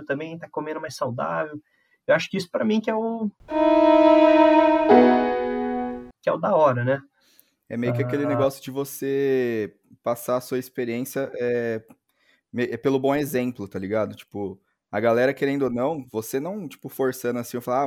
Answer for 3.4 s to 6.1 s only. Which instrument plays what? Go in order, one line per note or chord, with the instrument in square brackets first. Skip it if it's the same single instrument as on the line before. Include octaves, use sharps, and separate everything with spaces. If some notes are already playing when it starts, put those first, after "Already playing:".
[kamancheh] D#4 E4
[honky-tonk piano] B3 F#4 G#4